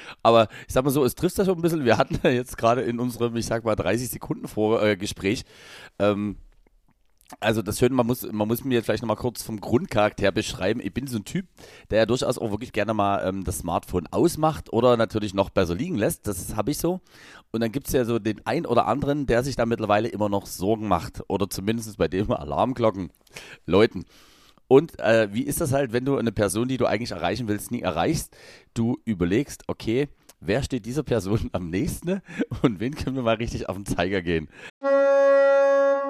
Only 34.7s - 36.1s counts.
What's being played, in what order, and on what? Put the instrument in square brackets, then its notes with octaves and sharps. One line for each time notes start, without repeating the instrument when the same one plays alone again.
[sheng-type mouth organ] C#4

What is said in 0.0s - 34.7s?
aber ich sag mal so, es trifft das schon ein bisschen. Wir hatten ja jetzt gerade in unserem, ich sag mal, 30 Sekunden vor äh, Gespräch, ähm, also das Schöne, man muss, man muss mir jetzt vielleicht nochmal kurz vom Grundcharakter beschreiben. Ich bin so ein Typ, der ja durchaus auch wirklich gerne mal ähm, das Smartphone ausmacht oder natürlich noch besser liegen lässt. Das habe ich so. Und dann gibt es ja so den einen oder anderen, der sich da mittlerweile immer noch Sorgen macht. Oder zumindest bei dem Alarmglocken läuten. Und äh, wie ist das halt, wenn du eine Person, die du eigentlich erreichen willst, nie erreichst? Du überlegst, okay, wer steht dieser Person am nächsten und wen können wir mal richtig auf den Zeiger gehen?